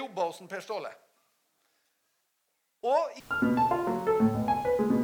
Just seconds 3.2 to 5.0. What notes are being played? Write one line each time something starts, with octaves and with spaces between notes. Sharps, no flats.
F6
B2
A5
F4
F#3
A4
A2
B1
G#5
B4
G#3
B2